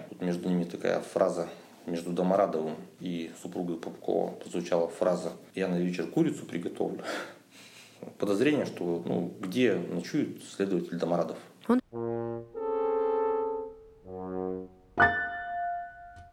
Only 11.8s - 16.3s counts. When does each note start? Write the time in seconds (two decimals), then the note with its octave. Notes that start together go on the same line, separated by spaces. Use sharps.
11.94 A#2
12.56 C4 C#4 G#4 A4
14.05 F#2
14.98 F5 F#6 A6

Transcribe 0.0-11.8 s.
Тут между ними такая фраза между Домарадовым и супругой Попкова прозвучала фраза «Я на вечер курицу приготовлю» подозрение, что ну, где ночует следователь Домарадов он